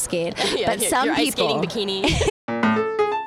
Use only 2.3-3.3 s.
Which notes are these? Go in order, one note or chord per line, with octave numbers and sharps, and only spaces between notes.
A#2
A2
A4
G#4
A5